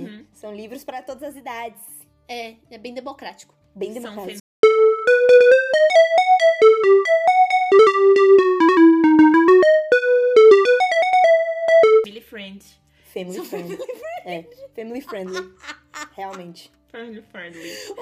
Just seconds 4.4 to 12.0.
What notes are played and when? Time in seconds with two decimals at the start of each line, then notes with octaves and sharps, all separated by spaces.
4.63 A4
5.07 B4
5.29 B4
5.41 B4
5.51 C5
5.74 D#5
5.90 F#5
5.95 E5
6.18 F#5
6.40 E5
6.62 A4
6.84 G4
7.05 E5
7.28 F#5
7.50 F#5
7.72 G4
7.79 A4
7.87 G4
8.16 G4
8.38 F#4
8.60 E4
8.69 F#4
8.77 E4
9.04 D#4
9.19 D#4
9.34 E4
9.48 F#4
9.63 D#5
9.92 B4
10.36 A4
10.51 G4
10.65 B4
10.80 F#5
10.92 E5
11.02 F#5
11.13 F#5
11.24 E5
11.68 E5
11.83 A4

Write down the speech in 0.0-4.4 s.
Uhum. São livros pra todas as idades. É, é bem democrático. Bem São democráticos.